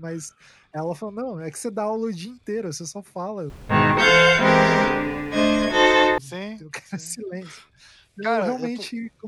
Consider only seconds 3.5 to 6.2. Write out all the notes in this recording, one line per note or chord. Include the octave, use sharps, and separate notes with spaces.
G#2 B2 D#3 E3
E3 A4 C5 F5 F#5 G6
E3 G#3 B3 C4 G4 A#4
D3
A3 D4 C5 D#5 G#6
D#4 F#4 A4 C5